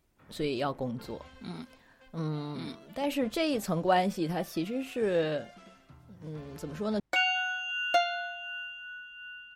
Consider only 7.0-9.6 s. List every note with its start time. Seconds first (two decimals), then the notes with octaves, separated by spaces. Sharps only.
7.13 F#5 F#6 F7
7.94 F5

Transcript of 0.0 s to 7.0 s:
所以要工作。嗯嗯，但是这一层关系，它其实是，嗯，怎么说呢？